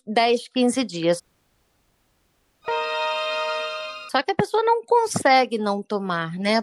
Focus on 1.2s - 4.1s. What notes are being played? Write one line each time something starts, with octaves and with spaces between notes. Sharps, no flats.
A#4 C5 D#5 A#5 D#6 F6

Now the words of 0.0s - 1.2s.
10, 15 dias.